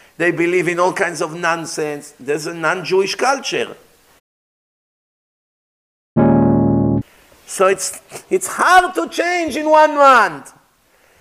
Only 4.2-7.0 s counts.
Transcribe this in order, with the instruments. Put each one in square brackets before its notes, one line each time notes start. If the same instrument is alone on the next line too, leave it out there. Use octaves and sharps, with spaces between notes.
[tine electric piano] D#2 A#2 G#3 C#4